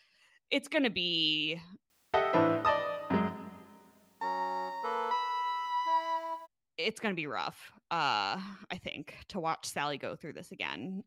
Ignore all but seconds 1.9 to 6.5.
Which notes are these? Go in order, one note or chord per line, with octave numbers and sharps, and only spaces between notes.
G4 A4 D#5 E5 F#5
A2 E3 D4 B4 C5 E5
D5 D#5 A5 D#6
F#2 G#3
F#3 C#4 A#5
A#3 A4 B4
B5 E6
E4